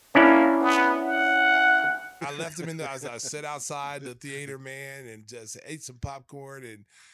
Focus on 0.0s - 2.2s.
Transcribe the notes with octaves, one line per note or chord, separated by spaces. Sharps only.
A#3 C#4 D4 E4
B3
F#5